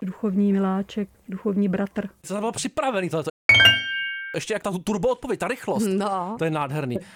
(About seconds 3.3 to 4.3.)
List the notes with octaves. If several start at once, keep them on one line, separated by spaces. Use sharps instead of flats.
C#7
G7
G6
F7